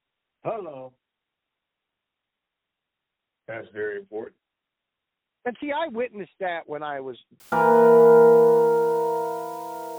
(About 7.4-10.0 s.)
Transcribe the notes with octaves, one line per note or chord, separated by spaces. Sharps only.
E3 A#3 A#4 B4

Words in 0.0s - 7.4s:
Hello. That's very important. And see, I witnessed that when I was